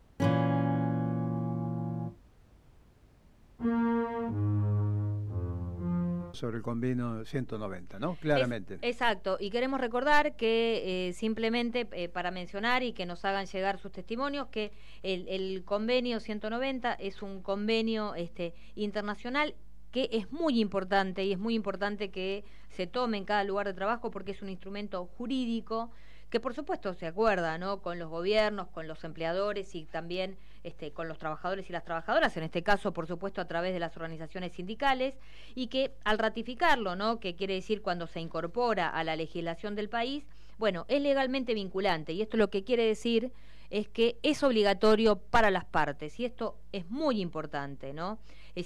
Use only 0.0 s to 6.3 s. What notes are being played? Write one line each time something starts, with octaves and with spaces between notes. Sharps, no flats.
A#2 E3 C#4
A#3
G#2
F2
F3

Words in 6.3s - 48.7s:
sobre el convenio 190, ¿no? Claramente. exacto. Y queremos recordar que eh, simplemente eh, para mencionar y que nos hagan llegar sus testimonios que el, el convenio 190 es un convenio este, internacional que es muy importante y es muy importante que se tome en cada lugar de trabajo porque es un instrumento jurídico que por supuesto se acuerda ¿no? con los gobiernos, con los empleadores y también este, con los trabajadores y las trabajadoras, en este caso por supuesto a través de las organizaciones sindicales, y que al ratificarlo, ¿no? que quiere decir cuando se incorpora a la legislación del país, bueno, es legalmente vinculante y esto lo que quiere decir es que es obligatorio para las partes y esto es muy importante, ¿no? Es